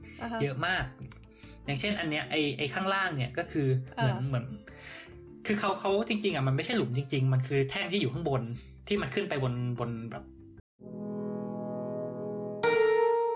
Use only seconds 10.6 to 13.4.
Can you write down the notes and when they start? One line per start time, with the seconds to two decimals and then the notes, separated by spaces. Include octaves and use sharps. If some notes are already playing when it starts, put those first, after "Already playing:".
10.82 A1 B2 G#3
12.63 A4 A#4